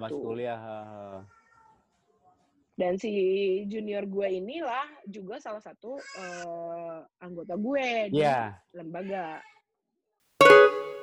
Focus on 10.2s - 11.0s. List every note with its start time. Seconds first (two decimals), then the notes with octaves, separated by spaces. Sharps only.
10.41 C#5
10.45 B4
10.50 G#4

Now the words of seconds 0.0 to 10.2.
masih kuliah. ah, ah. Dan si junior gue inilah juga salah satu eh, anggota gue di Iya. lembaga.